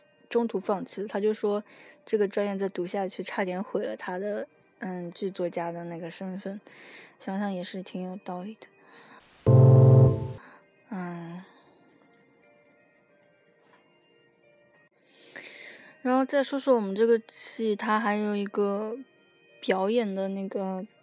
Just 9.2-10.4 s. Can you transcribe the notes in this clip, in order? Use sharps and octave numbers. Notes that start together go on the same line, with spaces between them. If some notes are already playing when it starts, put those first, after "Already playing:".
A2 C3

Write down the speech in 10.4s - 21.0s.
嗯。然后再说说我们这个戏，它还有一个表演的那个